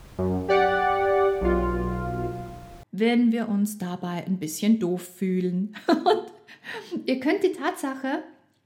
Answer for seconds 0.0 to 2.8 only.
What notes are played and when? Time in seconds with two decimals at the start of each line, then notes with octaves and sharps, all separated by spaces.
0.18 F#2
0.48 G4 D5 F#5
1.41 B1 F4